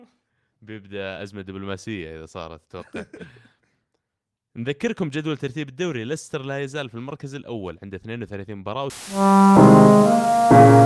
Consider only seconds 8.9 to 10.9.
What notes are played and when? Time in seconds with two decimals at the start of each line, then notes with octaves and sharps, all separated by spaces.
9.10 G3
9.56 C3 D#3 G#3
10.04 A#3
10.50 A#2 C#3